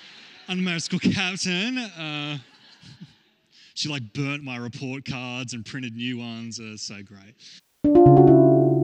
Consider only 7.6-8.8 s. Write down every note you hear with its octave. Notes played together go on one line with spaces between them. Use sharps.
D4
F4
C#3
F#4
E4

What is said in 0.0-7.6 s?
unmarried school captain. Uh, she like burnt my report cards and printed new ones. It so great.